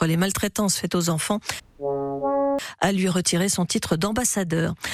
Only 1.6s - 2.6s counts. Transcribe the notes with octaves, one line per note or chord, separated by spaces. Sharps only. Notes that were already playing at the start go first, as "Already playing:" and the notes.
C#3
C#4